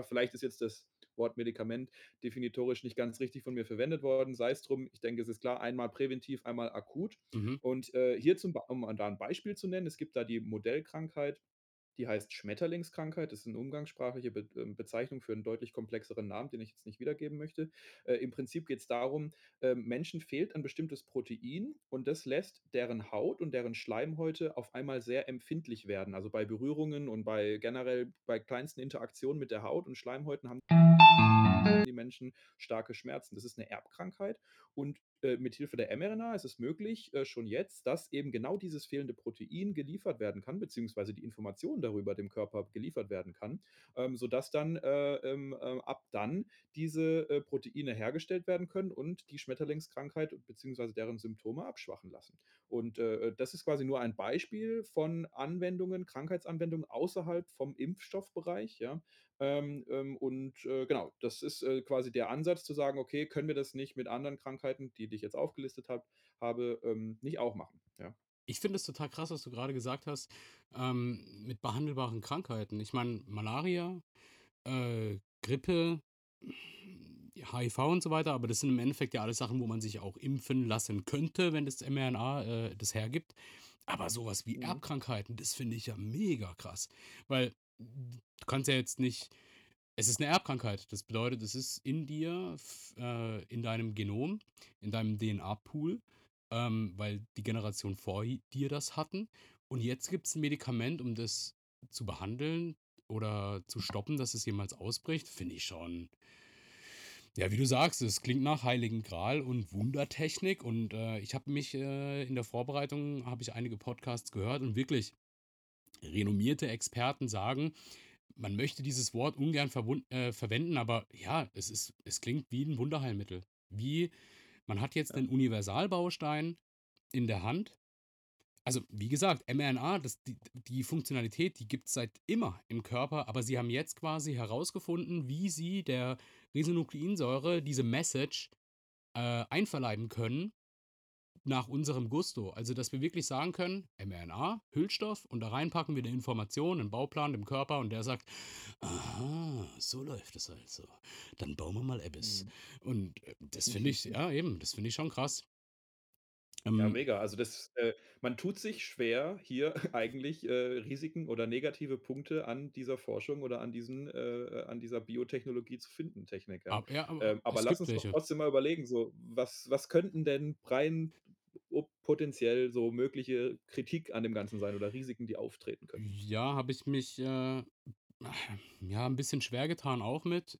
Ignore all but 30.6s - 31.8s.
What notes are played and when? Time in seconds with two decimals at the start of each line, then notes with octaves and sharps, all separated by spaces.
30.71 E3
31.00 A5
31.18 A2
31.45 F#2
31.66 G#3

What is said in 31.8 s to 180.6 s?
die Menschen starke Schmerzen. Das ist 'ne Erbkrankheit und, äh, mit Hilfe der mRNA ist es möglich, äh, schon jetzt, dass eben genau dieses fehlende Protein geliefert werden kann, beziehungsweise die Information darüber dem Körper geliefert werden kann, ähm, sodass dann, äh, ähm, äh, ab dann diese, äh, Proteine hergestellt werden können und die Schmetterlingskrankheit beziehungsweise deren Symptome abschwachen lassen. Und, äh, das ist quasi nur ein Beispiel von Anwendungen Krankheitsanwendungen außerhalb vom Impfstoffbereich, ja? Ähm, ähm, und, äh, genau, das ist, quasi der Ansatz zu sagen: „Okay, können wir das nicht mit anderen Krankheiten, die ich jetzt aufgelistet habe habe, ähm, nicht auch machen?“ Ja. Ich finde es total krass, was du grade gesagt hast, ähm, mit behandelbaren Krankheiten. Ich meine, Malaria, äh, Grippe, HIV und so weiter, aber das sind im Endeffekt ja alles Sachen, wo man sich auch impfen lassen könnte, wenn das mRNA, äh, das hergibt. Aber so was wie Mhm. Erbkrankheiten, das finde ich ja mega krass, weil du kannst ja jetzt nicht es ist 'ne Erbkrankheit. Das bedeutet, es ist in dir, äh, in deinem Genom, in deinem DNA-Pool, ähm, weil die Generation vor dir das hatten. Und jetzt gibt's 'n Medikament, um das zu behandeln oder zu stoppen, dass es jemals ausbricht, finde ich schon ja, wie du sagst, es klingt nach Heiligen Gral und Wundertechnik und, äh, ich habe mich, äh in der Vorbereitung habe ich einige Podcasts gehört und wirklich renommierte Experten sagen, man möchte dieses Wort ungern äh, verwenden, aber ja, es ist es klingt wie 'n Wunderheilmittel. Wie man hat jetzt Ja. 'nen Universalbaustein in der Hand. Also, wie gesagt, mRNA, das die die Funktionalität, die gibt's seit immer im Körper, aber sie haben jetzt quasi herausgefunden, wie sie der Ribonukleinsäure diese Message, äh, einverleiben können nach unserem Gusto. Also, dass wir wirklich sagen können: „mRNA, Füllstoff und da rein packen wir 'ne Information, 'nen Bauplan dem Körper“ und der sagt: „Aha, so läuft das also. Dann bauen wir mal etwas.“ Mhm. Und, äh, das finde ich ja eben, das finde ich schon krass. Ja, Ähm mega. Also, das äh, man tut sich schwer, hier eigentlich, äh, Risiken oder negative Punkte an dieser Forschung oder an diesen äh, an dieser Biotechnologie zu finden, Technik, ja. Ab ja, aber Ähm, aber es lass gibt uns doch welche. trotzdem mal überlegen, so, was was könnten denn rein o potenziell so mögliche Kritik an dem Ganzen sein oder Risiken, die auftreten könnten? Ja, habe ich mich, äh, ja, 'n bisschen schwer getan auch mit.